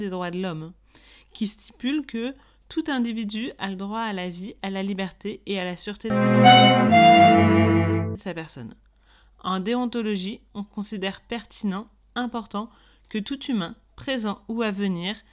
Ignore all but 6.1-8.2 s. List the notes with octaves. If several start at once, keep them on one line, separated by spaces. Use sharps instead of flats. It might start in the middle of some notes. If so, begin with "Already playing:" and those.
Already playing: B2 G#3 C4
F#5
G2 E3 A3 F5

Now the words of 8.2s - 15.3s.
de sa personne. En déontologie, on considère pertinent, important, que tout humain, présent ou à venir,